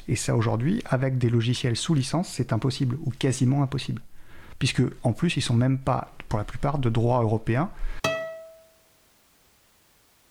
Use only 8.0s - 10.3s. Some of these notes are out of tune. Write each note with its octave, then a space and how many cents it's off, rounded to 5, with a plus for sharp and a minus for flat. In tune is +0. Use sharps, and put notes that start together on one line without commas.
E5 -25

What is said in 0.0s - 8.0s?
Et ça aujourd'hui, avec des logiciels sous licence, c'est impossible, ou quasiment impossible. Puisque en plus, ils sont même pas, pour la plupart, de droit européen,